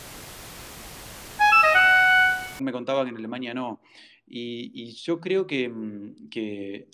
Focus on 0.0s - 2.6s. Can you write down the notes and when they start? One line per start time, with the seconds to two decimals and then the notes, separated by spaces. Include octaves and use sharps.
1.40 G#5
1.52 E6
1.63 D#5
1.75 F#5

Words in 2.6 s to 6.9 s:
me contaba que en Alemania no. Y, yo creo que, mm, que